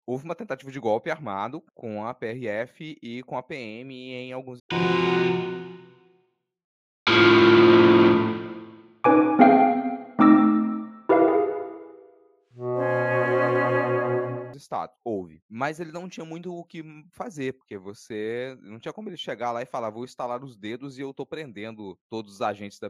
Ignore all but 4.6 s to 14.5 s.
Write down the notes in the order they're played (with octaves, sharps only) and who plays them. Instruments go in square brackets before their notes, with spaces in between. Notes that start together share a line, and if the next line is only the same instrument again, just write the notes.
[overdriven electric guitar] C3 B4 [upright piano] F3 [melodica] G#3 F#5 A#5 [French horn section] F#4
[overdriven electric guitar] A2 F3
[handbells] C#4 D#4 B4 G#5 D6
B3 C4 G#4 E5 F5 G5
A3 C4 D#4 D6 E6 A#6
E4 G4 A#4 B4 E5 F5
G#4
[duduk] B2
[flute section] C#4 C5 D5